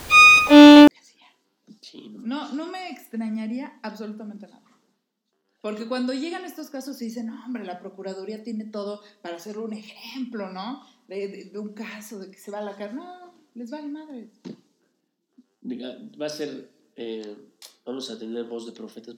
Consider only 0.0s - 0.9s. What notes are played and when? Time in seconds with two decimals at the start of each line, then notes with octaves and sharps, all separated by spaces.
0.12 D#6
0.49 D4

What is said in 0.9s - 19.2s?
que hacía. No. No, me extrañaría absolutamente nada. Porque cuando llegan estos casos se dicen, no, hombre, la Procuraduría tiene todo para hacerlo un ejemplo, ¿no? De, de- de un caso, de que se va a la cárcel. No, les vale madre. Diga, va a ser, eh, vamos a tener voz de profetas,